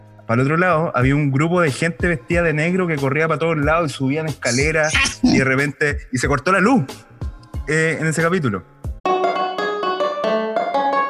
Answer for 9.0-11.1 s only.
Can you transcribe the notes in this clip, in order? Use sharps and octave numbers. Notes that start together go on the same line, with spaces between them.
F#4
F5
F#4
G#4
F#4
D5
A3
F5
C#4
C#5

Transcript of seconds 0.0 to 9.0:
para el otro lado, había un grupo de gente vestida de negro que corría para todos lados y subían escaleras y de repente, y se cortó la luz eh, en ese capítulo.